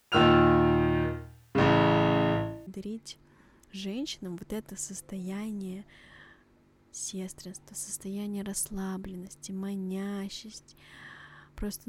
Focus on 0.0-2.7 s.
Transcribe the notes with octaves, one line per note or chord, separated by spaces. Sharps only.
D#2 A#2 D#3 E6 F6 F7
A1 C#3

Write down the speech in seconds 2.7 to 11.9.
дарить женщинам вот это состояние сестринства, состояние расслабленности, манящесть, просто